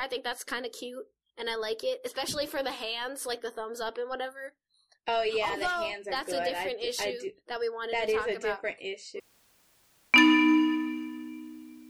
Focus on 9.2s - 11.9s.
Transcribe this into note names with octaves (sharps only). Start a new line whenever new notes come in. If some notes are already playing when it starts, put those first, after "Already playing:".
B3 D#4 A6